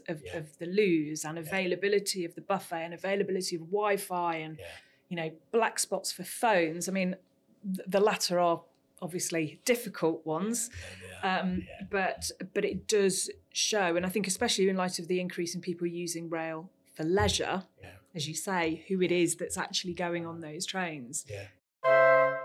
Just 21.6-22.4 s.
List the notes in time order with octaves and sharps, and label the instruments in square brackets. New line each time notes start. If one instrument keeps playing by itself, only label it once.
[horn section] C#3 C5 [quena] E5